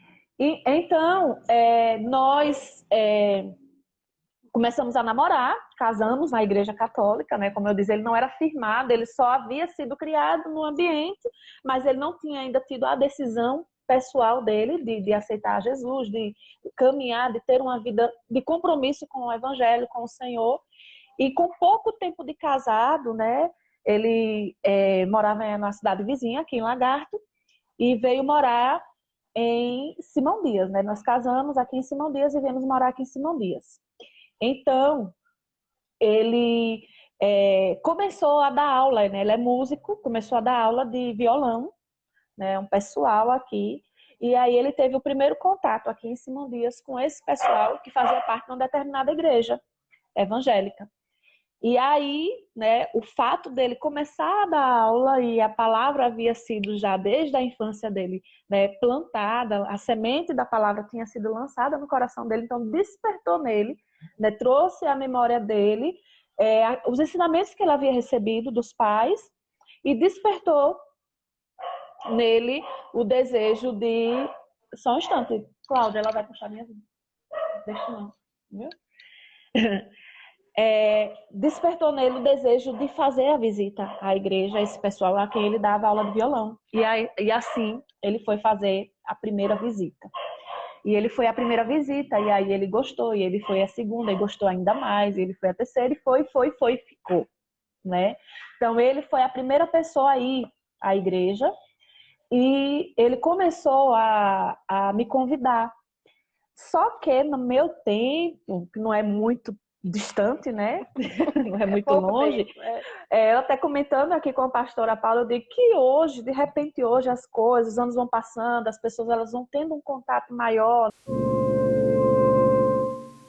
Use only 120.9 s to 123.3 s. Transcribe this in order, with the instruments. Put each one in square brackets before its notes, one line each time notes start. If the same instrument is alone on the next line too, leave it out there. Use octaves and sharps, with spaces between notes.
[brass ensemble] C#2 A#2 D3 A3 C5